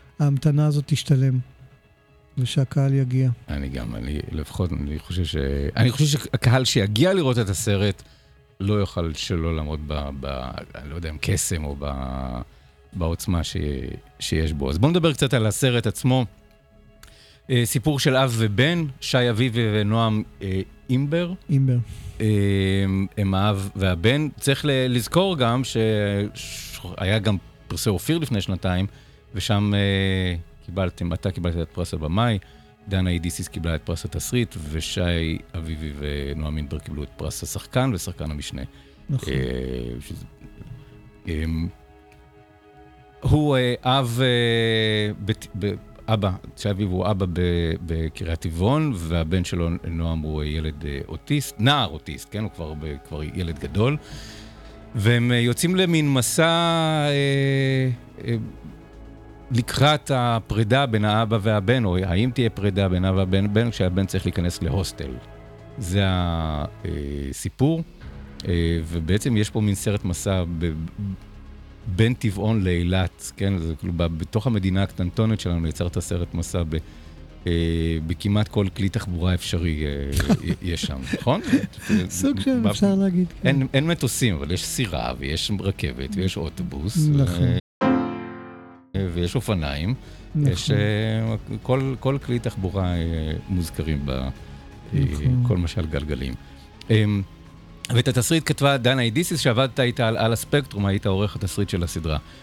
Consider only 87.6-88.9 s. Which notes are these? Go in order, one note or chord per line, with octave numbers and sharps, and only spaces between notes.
F2 A2 D3 C4 C5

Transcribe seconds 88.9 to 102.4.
ויש אופניים. נכון. יש אה, כל, כל כלי תחבורה מוזכרים ב... אה, נכון. מה שעל גלגלים. אמ, ואת התסריט כתבה דנה אידיסיס, שעבדת איתה על הספקטרום, היית עורך התסריט של הסדרה.